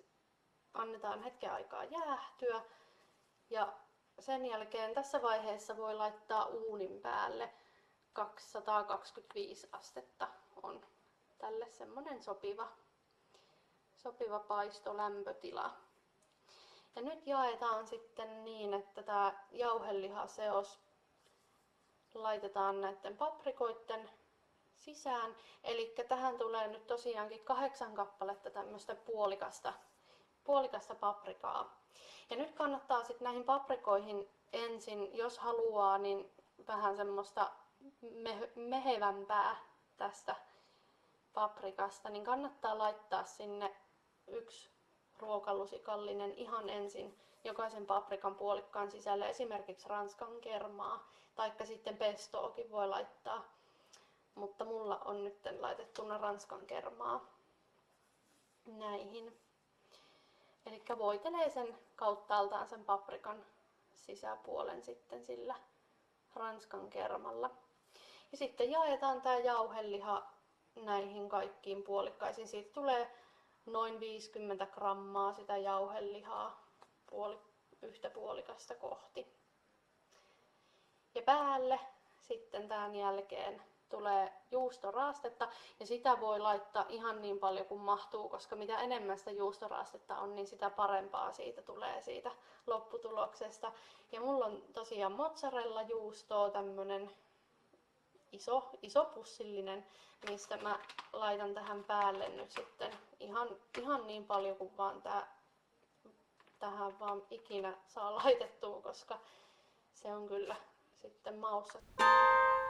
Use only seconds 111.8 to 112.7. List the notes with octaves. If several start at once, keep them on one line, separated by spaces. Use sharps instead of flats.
A#4 C5 D#5 A5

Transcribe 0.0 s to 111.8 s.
annetaan hetken aikaa jäähtyä ja sen jälkeen tässä vaiheessa voi laittaa uunin päälle 225 astetta on tälle semmonen sopiva, sopiva paistolämpötila. Ja nyt jaetaan sitten niin, että tämä jauhelihaseos laitetaan näiden paprikoiden sisään. Eli tähän tulee nyt tosiaankin kahdeksan kappaletta tämmöistä puolikasta, puolikasta paprikaa. Ja nyt kannattaa sitten näihin paprikoihin ensin, jos haluaa, niin vähän semmoista mehevämpää tästä paprikasta, niin kannattaa laittaa sinne yksi ruokalusikallinen ihan ensin jokaisen paprikan puolikkaan sisälle esimerkiksi ranskan kermaa, taikka sitten pestoakin voi laittaa. Mutta mulla on nyt laitettuna ranskan kermaa näihin. Eli voitelee sen kauttaaltaan sen paprikan sisäpuolen sitten sillä ranskan kermalla. Ja sitten jaetaan tämä jauheliha näihin kaikkiin puolikkaisiin. Siitä tulee noin 50 grammaa sitä jauhelihaa puoli, yhtä puolikasta kohti. Ja päälle sitten tämän jälkeen tulee juustoraastetta ja sitä voi laittaa ihan niin paljon kuin mahtuu, koska mitä enemmän sitä juustoraastetta on, niin sitä parempaa siitä tulee siitä lopputuloksesta. Ja mulla on tosiaan mozzarella juustoa, tämmönen iso, iso pussillinen, mistä mä laitan tähän päälle nyt sitten ihan, ihan niin paljon kuin vaan tää, tähän vaan ikinä saa laitettua, koska se on kyllä sitten maussa